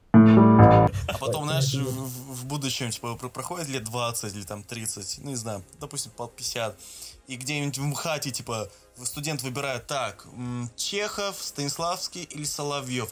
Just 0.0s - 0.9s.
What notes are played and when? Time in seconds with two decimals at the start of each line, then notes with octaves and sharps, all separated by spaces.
0.14 A2
0.37 G3
0.59 A1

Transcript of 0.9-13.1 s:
А потом, Так, знаешь, это- в, в будущем, типа, про- проходит лет 20 или там 30, ну, не знаю, допустим, под 50, и где-нибудь в МХАТе, типа, студент выбирает так, Чехов, Станиславский или Соловьев.